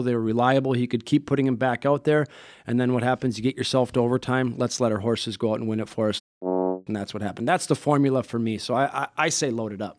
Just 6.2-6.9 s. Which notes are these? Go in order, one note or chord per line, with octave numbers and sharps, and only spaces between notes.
F#2